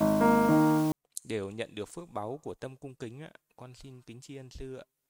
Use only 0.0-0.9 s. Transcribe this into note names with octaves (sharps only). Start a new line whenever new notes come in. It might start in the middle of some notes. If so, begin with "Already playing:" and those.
Already playing: G#1
A#3
D#3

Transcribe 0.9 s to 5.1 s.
đều nhận được phước báu của tâm cung kính ạ. Con xin kính tri ân sư ạ